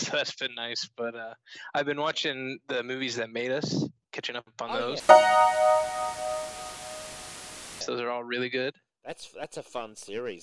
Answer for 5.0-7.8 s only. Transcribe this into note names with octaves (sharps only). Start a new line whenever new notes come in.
D#5 F#5 A#5